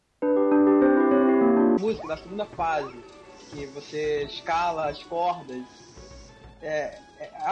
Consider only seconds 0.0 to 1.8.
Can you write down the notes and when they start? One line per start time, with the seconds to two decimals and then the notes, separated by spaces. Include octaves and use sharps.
0.22 D4 B4
0.37 G4
0.52 D4
0.67 G4
0.81 C4 C5
0.97 E4 G4
1.11 C4 C#5
1.27 E4 G4
1.41 A#3
1.57 D4 F4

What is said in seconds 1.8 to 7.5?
música da segunda fase, que você escala as cordas. É, é,